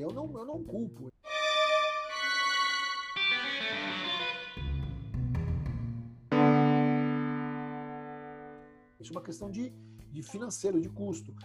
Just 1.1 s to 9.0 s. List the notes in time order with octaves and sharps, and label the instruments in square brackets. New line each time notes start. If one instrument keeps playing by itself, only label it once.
[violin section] D#5 D6 A6
C#6 F#6 B6
[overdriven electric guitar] G4
B3
C#4
A3
G2
F#3
F4
B4
[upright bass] C#2
A1
B2
E2
D3
A#2
[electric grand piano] D3 B3